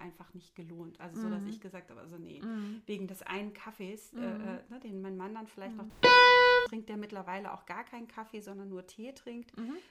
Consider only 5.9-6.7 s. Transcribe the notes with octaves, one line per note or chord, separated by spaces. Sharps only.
B4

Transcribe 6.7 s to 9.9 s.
trinkt, der mittlerweile auch gar keinen Kaffee, sondern nur Tee trinkt. Mhm.